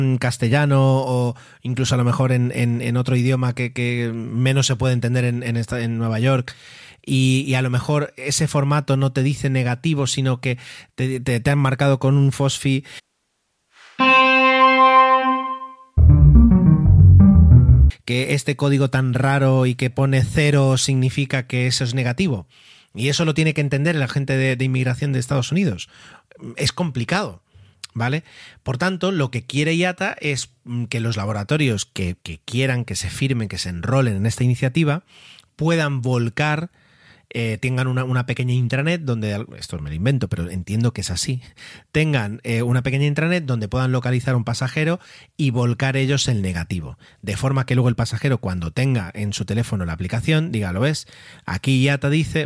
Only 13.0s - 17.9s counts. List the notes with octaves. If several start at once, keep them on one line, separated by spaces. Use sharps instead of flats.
C4 C6
D#1
D3
C2
A#3
F#3
D#3
F#1
F#1
G3
E2
B2
C#2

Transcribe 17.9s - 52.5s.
que este código tan raro y que pone cero significa que eso es negativo. Y eso lo tiene que entender el agente de, inmigración de Estados Unidos. Es complicado. ¿Vale? Por tanto, lo que quiere IATA es que los laboratorios que quieran que se firmen, que se enrolen en esta iniciativa, puedan volcar eh, tengan una, pequeña intranet donde, esto me lo invento, pero entiendo que es así, tengan eh, una pequeña intranet donde puedan localizar un pasajero y volcar ellos el negativo. De forma que luego el pasajero cuando tenga en su teléfono la aplicación, diga, lo ves, aquí ya te dice,